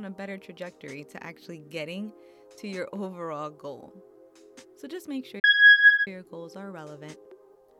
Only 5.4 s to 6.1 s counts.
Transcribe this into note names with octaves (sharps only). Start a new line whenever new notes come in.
G#6